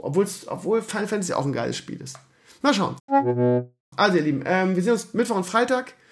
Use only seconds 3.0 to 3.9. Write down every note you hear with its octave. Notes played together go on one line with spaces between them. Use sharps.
C#4
B2
B2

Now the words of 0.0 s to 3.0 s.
Obwohl's, obwohl Final Fantasy auch ein geiles Spiel ist. Mal schauen.